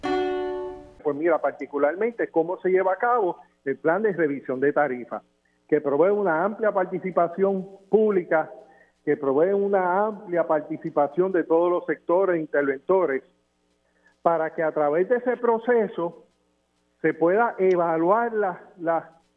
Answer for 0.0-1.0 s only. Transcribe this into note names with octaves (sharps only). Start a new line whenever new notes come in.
D4 F#4